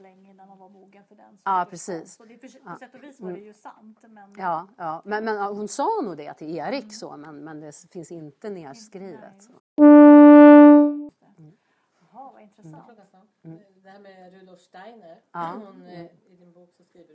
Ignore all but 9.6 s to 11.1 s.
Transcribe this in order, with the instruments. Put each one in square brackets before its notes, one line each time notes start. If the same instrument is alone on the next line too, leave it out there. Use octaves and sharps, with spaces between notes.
[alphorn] D4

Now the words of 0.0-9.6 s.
länge innan man var mogen för den. Så ja, precis. Så det, på, på sätt och vis var det ju sant. Men, ja, ja. Men, men hon sa nog det till Erik mm. så, men, men det finns inte nedskrivet.